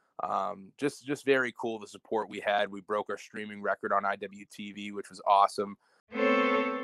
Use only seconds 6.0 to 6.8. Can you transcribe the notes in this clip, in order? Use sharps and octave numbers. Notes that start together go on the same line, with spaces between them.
A3 B3 C4 A4 C5 C#5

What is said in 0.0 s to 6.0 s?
um, just just very cool the support we had. We broke our streaming record on IWTV, which was awesome.